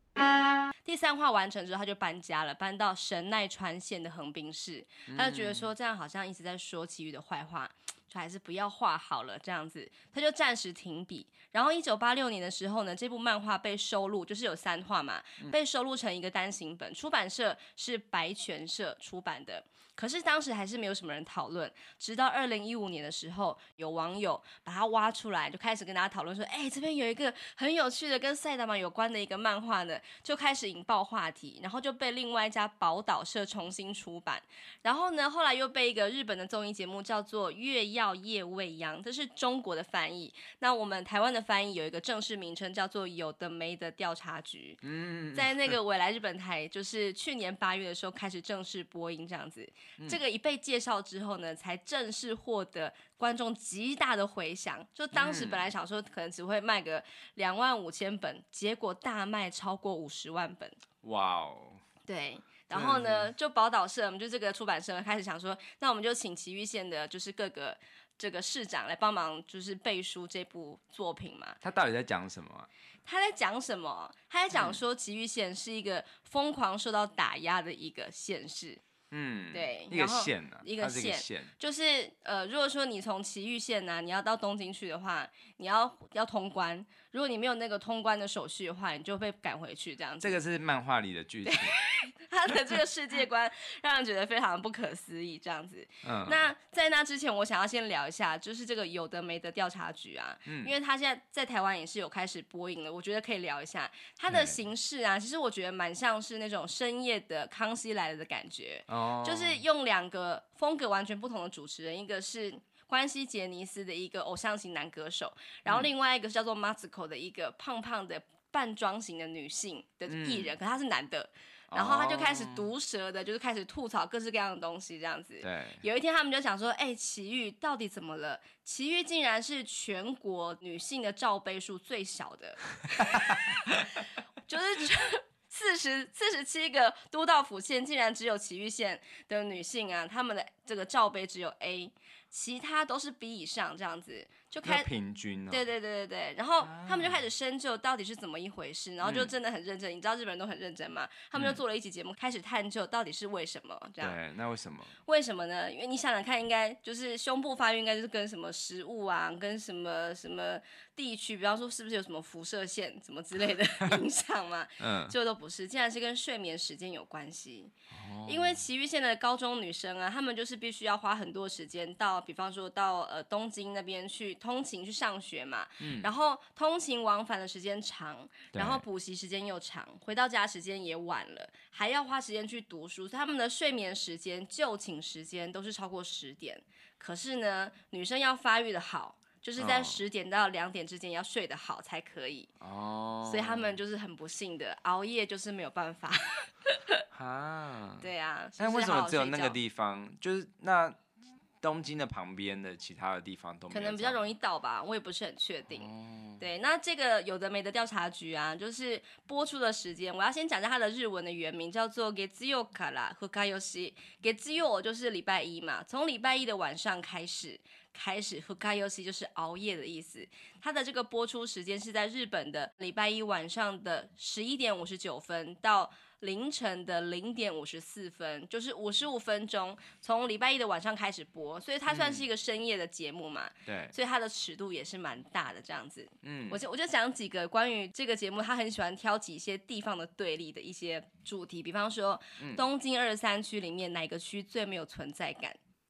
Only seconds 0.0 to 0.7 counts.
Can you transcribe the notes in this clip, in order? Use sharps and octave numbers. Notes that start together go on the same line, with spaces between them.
C#4